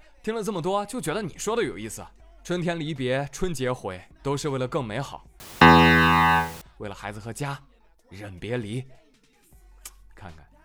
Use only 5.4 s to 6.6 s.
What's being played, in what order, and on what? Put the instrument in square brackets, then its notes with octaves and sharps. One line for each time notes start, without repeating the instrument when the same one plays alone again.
[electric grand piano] E2